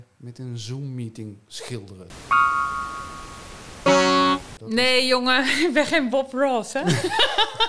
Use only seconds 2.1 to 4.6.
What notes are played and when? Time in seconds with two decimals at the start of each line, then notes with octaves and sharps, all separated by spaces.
2.31 C#6 D#6 F6
3.86 F#3 C#4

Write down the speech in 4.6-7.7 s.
Dat nee, is... jongen, ik ben geen Bob Ross, hè?